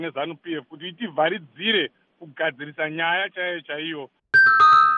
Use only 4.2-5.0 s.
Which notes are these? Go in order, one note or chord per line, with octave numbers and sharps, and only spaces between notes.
G6
E6
D#6
E6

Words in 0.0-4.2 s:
nezanup f kuti itivharidzire kugadzirisa nyaya chaiyo chaiyo